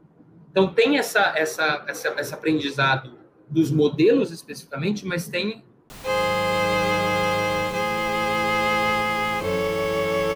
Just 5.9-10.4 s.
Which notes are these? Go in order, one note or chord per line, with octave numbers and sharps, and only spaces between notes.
G#2 D#3 F#3 G#4 C5
A2 E3 G#4 C5
F#2 E3 A4 C#5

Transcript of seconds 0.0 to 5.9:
Então, tem essa, essa, essa, esse aprendizado dos modelos especificamente, mas tem